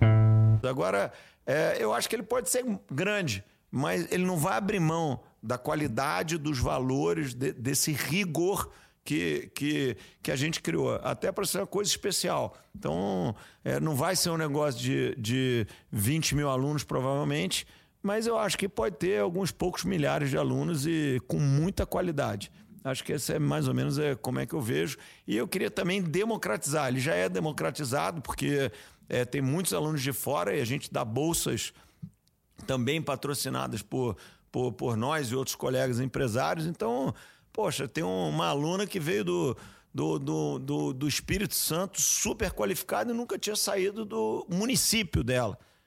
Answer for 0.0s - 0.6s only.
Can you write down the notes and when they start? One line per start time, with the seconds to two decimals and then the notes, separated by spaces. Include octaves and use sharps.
0.02 A2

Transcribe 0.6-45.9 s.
Agora, é, eu acho que ele pode ser grande, mas ele não vai abrir mão da qualidade, dos valores, de, desse rigor que, que, que a gente criou, até para ser uma coisa especial. Então, é, não vai ser um negócio de, de 20 mil alunos, provavelmente, mas eu acho que pode ter alguns poucos milhares de alunos e com muita qualidade. Acho que esse é mais ou menos é, como é que eu vejo. E eu queria também democratizar. Ele já é democratizado, porque é, tem muitos alunos de fora e a gente dá bolsas também patrocinadas por, por, por nós e outros colegas empresários. Então, poxa, tem uma aluna que veio do, do, do, do, do Espírito Santo, super qualificada e nunca tinha saído do município dela.